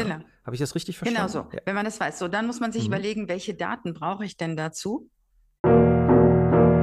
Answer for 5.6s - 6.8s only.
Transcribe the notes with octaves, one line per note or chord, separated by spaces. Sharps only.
E2 B2 A#3
E2 B2 A#3
E2 B2 A#3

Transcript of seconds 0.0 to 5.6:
Genau. Habe ich das richtig genau verstanden? Genau so. Ja. Wenn man das weiß. So, dann muss man sich mhm. überlegen, welche Daten brauche ich denn dazu?